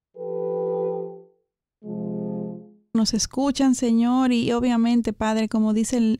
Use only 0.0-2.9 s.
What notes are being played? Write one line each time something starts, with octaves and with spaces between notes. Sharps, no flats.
F3 G4 A4 B4
C3 F3 G#3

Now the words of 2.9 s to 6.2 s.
nos escuchan, Señor, y obviamente, Padre, como dice el,